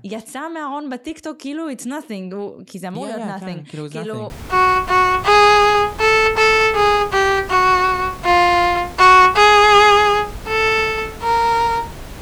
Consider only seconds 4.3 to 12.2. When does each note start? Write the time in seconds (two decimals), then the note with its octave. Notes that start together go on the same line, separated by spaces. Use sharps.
4.51 F#4
4.88 F#4
5.25 G#4
6.00 A4
6.37 A4
6.75 G#4
7.13 G4
7.50 F#4
8.25 F4
8.99 F#4
9.36 G#4
10.48 A4
11.23 A#4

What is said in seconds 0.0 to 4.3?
יצא מהארון בטיקטוק כאילו it's nothing, הוא, כי זה אמור Yeah, להיות yeah, nothing. כן, כאילו, כאילו nothing.